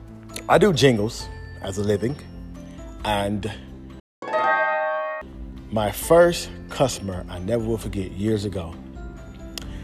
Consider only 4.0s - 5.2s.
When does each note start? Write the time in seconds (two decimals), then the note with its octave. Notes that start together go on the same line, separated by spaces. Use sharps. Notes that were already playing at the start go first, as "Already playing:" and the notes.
4.22 C#5
4.28 A5
4.33 D#5
4.38 F5
4.44 G5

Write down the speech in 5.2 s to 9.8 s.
my first customer I never will forget years ago.